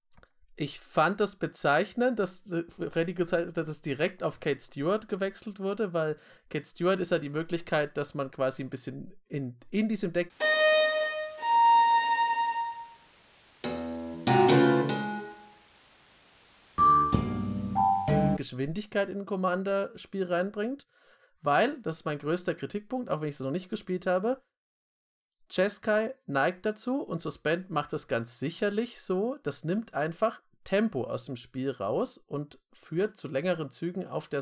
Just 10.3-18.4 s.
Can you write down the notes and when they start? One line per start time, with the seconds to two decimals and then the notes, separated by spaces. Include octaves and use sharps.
10.41 D#5
11.41 A#5
13.64 E2
14.27 G#2 C3 F4 F#4 A#5
14.48 C#3 E3 A3 F4 B4 C5
14.89 G#3
16.78 D2 D6
17.12 B1 G2 A#3
17.75 G5 A5 B5
18.08 C#2 D3 E3 G3 A4 D#5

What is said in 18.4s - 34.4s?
Geschwindigkeit in ein Commander-Spiel reinbringt. Weil, das ist mein größter Kritikpunkt, auch wenn ich es noch nicht gespielt habe, Jeskai neigt dazu und Suspend macht das ganz sicherlich so. Das nimmt einfach Tempo aus dem Spiel raus und führt zu längeren Zügen auf der